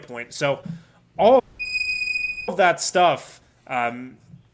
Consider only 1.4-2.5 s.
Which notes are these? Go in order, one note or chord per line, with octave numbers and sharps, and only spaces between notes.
D#7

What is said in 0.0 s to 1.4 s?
point. So all